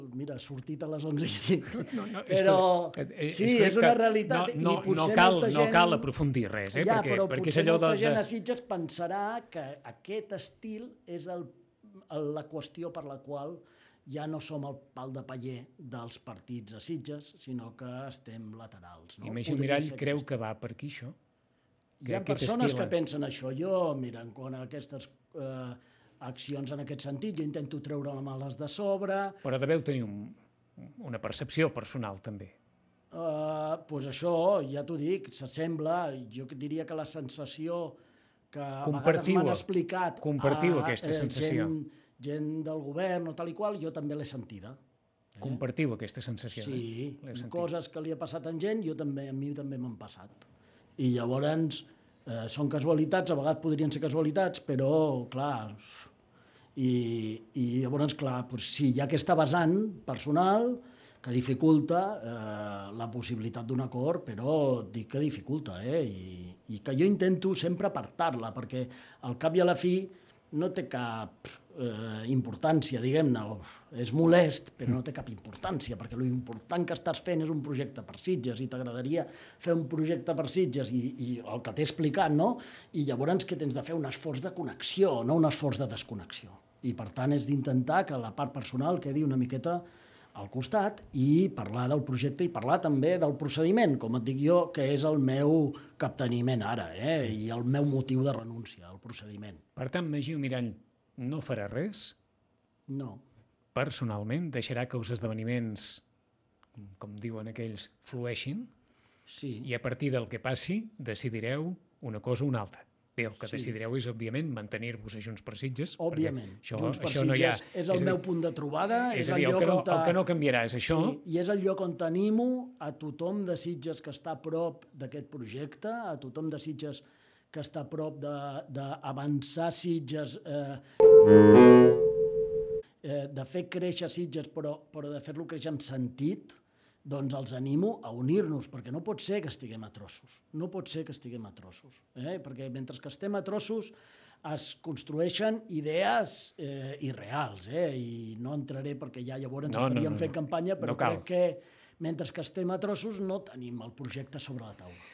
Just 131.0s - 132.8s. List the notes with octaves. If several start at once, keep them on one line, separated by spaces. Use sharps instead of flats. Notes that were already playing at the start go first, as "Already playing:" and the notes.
Already playing: A4 C5
G#2
B2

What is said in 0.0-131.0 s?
mira, ha sortit a les 11 i 5. No, no, però és que, sí, és, que, és una realitat. No, no, no, cal, gent, no cal aprofundir res, eh? Ja, perquè, però perquè és allò de, de... gent a Sitges pensarà que aquest estil és el, la qüestió per la qual ja no som el pal de paller dels partits a Sitges, sinó que estem laterals. No? I Meixi Mirall creu que va per aquí, això? Que Hi ha persones estil... que pensen això. Jo, mira, quan aquestes eh, accions en aquest sentit, jo intento treure males de sobre... Però deveu tenir un, una percepció personal, també. Uh, pues això, ja t'ho dic, s'assembla, jo diria que la sensació que a vegades m'han explicat... Compartiu a, aquesta sensació. Gent, gent del govern o tal i qual, jo també l'he sentida. Eh? Compartiu aquesta sensació. Sí, eh? coses que li ha passat a gent, jo també, a mi també m'han passat. I llavors, eh, són casualitats, a vegades podrien ser casualitats, però, clar, i, i llavors, clar, doncs, sí, hi ha aquesta vessant personal que dificulta eh, la possibilitat d'un acord, però dic que dificulta, eh? I, i que jo intento sempre apartar-la, perquè al cap i a la fi no té cap eh, importància, diguem-ne, és molest, però no té cap importància, perquè l'important que estàs fent és un projecte per Sitges i t'agradaria fer un projecte per Sitges i, i el que t'he explicat, no? I llavors que tens de fer un esforç de connexió, no un esforç de desconnexió. I per tant és d'intentar que la part personal quedi una miqueta al costat i parlar del projecte i parlar també del procediment, com et dic jo, que és el meu capteniment ara eh? i el meu motiu de renúncia al procediment. Per tant, Magiu Mirall no farà res? No. Personalment deixarà que els esdeveniments, com diuen aquells, flueixin? Sí. I a partir del que passi decidireu una cosa o una altra? Bé, el que sí. decidireu és, òbviament, mantenir-vos a Junts per Sitges. Òbviament. Això, Junts per això Sitges no hi ha, és el és meu dir, punt de trobada. És, és a dir, el, el, que no, el que no canviarà és això. Sí, I és el lloc on t'animo a tothom de Sitges que està a prop d'aquest projecte, a tothom de Sitges que està a prop d'avançar Sitges, eh,